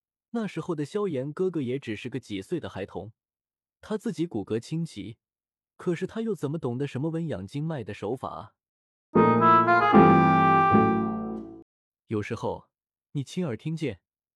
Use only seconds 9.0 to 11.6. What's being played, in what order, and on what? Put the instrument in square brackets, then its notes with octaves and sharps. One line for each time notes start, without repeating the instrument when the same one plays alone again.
[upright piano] A#2 F3 A3 [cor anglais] D#4
[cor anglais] E4
F4
G#4
[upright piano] G2 E3 A3 C4 F4 [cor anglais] G4
[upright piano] A1 A2 F#3 A3